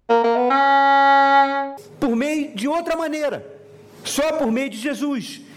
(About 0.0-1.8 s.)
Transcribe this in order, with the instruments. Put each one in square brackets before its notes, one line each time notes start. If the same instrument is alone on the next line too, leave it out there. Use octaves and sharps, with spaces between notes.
[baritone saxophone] A#3
A#3
B3
C#4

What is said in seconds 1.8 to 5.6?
por meio de outra maneira, só por meio de Jesus.